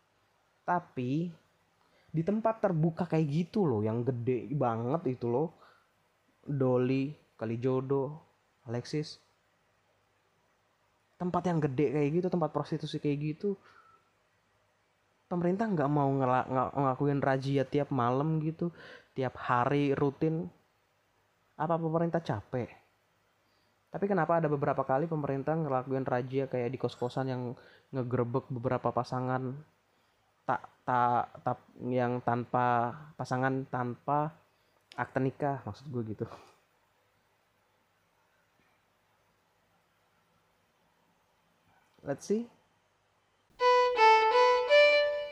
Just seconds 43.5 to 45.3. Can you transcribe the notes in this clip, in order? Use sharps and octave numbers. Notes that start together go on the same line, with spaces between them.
B4
A4
B4
D5